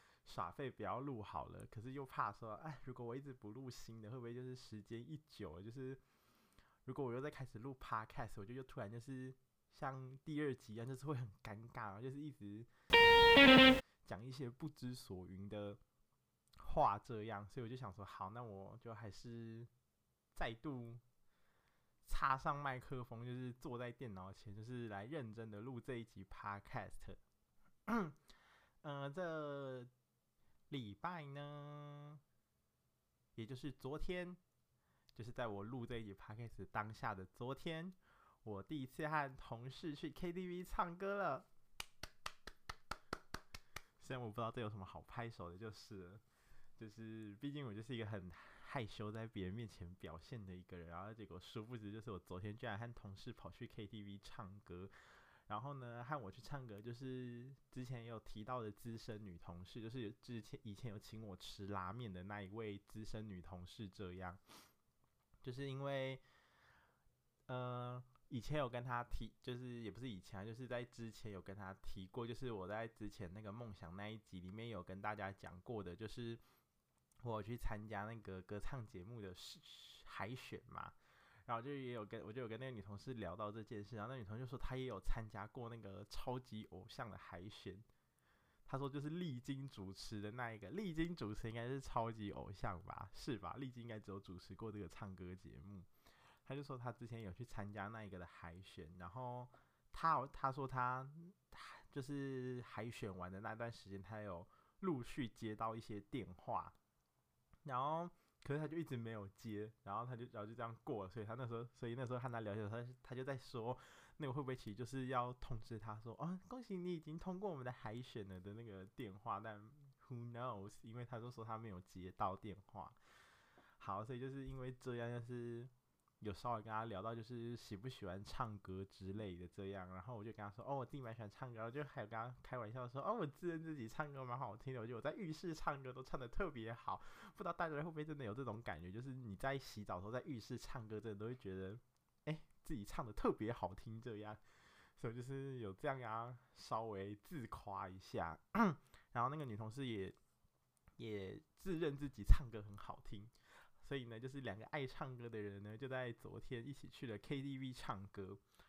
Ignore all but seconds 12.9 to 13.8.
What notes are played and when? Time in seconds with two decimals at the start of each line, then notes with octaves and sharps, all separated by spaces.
12.94 A#4
13.37 C#4
13.47 C4
13.58 C4